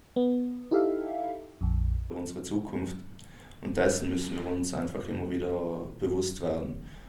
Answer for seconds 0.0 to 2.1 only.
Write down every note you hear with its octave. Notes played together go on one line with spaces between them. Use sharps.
B3
D#4 E4 G4 A4 E5 F5
A#1 F2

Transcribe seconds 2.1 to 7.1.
unsere Zukunft. Und dessen müssen wir uns einfach immer wieder bewusst werden.